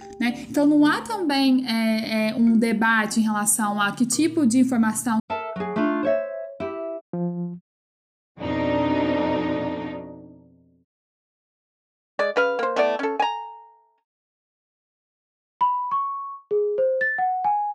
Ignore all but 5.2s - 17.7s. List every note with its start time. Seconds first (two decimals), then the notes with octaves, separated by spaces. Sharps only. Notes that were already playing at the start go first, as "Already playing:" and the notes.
5.30 A4 A#4 E5 A5
5.56 F#3 G#4
5.76 A3 D4 D#4 F4
6.03 C5 C#5 E5
6.60 E4 G4
7.13 F3
8.38 F2 B2 D4 D#4
12.19 G#3 D5
12.36 C#3 B4 F5
12.59 A#3 C5
12.76 A3 B3 E4 D5
12.99 C#4 A4
13.20 G#5 A#5
15.61 B5
15.91 C#6
16.51 G#4
16.78 C5
17.01 A6
17.18 F#5
17.44 G#5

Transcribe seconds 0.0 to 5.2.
Né? Então não há também é, é, um debate em relação a que tipo de informação